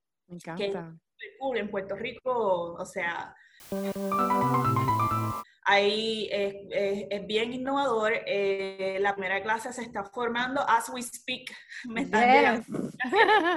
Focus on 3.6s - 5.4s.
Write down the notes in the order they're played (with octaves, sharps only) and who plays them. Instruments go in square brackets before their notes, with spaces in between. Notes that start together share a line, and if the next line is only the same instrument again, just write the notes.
[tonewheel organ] G3
G3
[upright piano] D6
[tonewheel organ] B3 [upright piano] E6
[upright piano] B5
[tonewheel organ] C3 [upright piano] B5
[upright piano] C6
[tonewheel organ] A2 [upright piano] E6
[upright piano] C6
[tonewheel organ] A2 [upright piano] B5
[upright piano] D6
[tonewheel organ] A2 [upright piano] E6